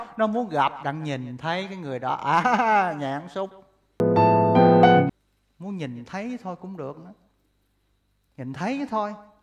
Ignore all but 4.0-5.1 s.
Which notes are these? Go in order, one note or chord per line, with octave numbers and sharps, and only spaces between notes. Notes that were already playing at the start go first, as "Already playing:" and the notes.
Already playing: A2 F3 G#3 B3
A2 A5
F3 G#3 B3 G5
F#5
C#3